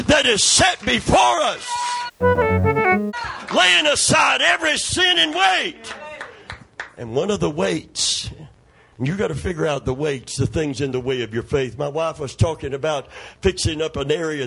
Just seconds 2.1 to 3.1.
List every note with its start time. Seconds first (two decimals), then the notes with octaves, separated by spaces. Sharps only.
2.20 F#2 B4
2.35 E2 B4
2.42 A4
2.49 F#2
2.63 C#3 A4
2.75 A4
2.78 A3
2.85 F#4
2.92 G#3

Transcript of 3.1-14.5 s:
laying aside every sin and weight. And one of the weights, you got to figure out the weights, the things in the way of your faith. My wife was talking about fixing up an area